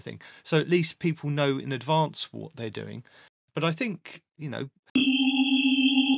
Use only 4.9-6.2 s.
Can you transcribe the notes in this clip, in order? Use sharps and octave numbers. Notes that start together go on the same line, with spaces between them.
C4 C#4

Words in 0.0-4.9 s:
of thing. So at least people know in advance what they're doing. But I think, you know,